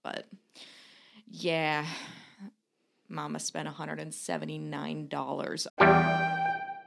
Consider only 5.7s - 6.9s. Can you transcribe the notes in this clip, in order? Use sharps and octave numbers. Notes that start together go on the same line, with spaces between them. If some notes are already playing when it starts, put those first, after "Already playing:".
E2 G3 G4 G5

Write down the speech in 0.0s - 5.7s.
But yeah, Mama spent one hundred and seventy nine dollars